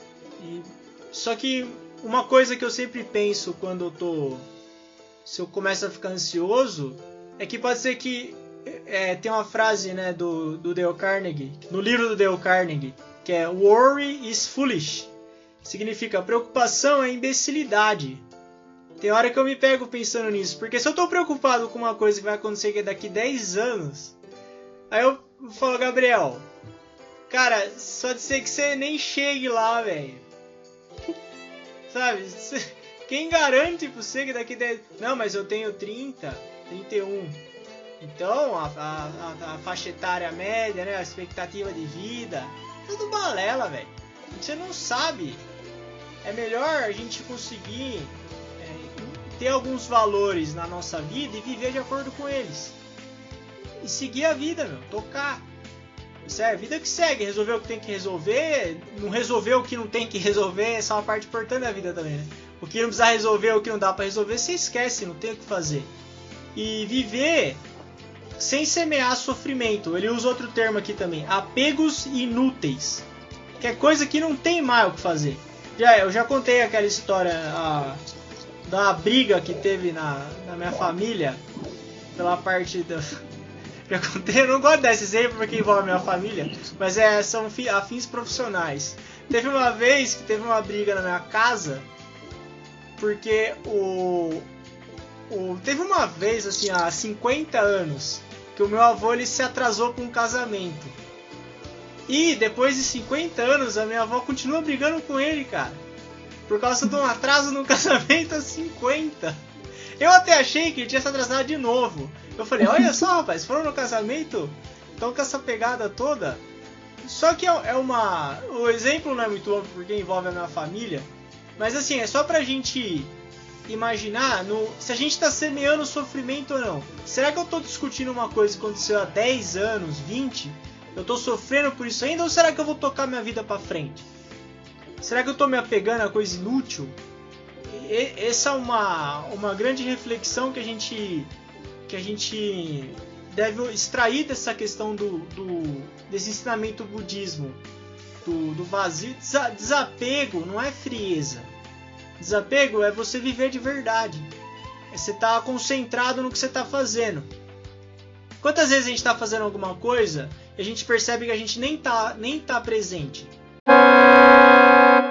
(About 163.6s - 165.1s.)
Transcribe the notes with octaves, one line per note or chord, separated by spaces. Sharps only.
B3 C#4 C5 G#5